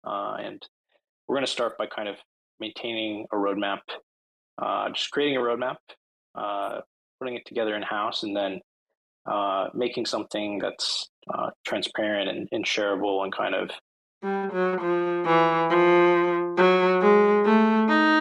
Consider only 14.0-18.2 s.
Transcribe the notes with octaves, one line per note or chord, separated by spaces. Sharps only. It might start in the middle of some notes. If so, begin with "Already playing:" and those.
G3
F#3
F3
E3
F3
F#3
G#3
A3
D#4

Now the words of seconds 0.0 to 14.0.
Uh, and we're going to start by kind of maintaining a roadmap, uh, just creating a roadmap, uh, putting it together in house, and then uh, making something that's uh, transparent and, and, shareable and kind of